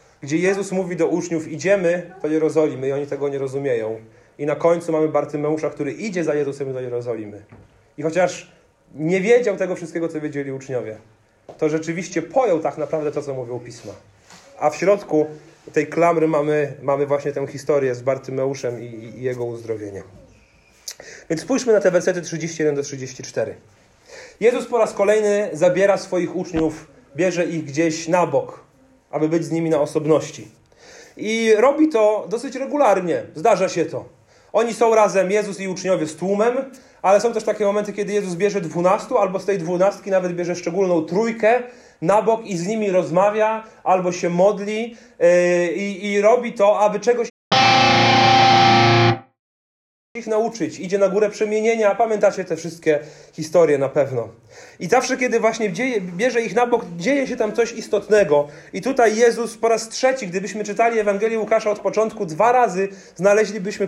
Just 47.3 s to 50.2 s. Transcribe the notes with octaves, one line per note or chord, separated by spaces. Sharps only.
A#2 C4